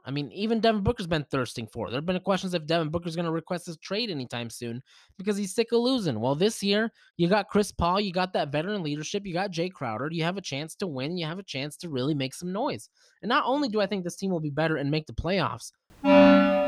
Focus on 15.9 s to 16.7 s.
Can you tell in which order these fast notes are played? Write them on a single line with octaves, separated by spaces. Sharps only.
C#4 G3 B3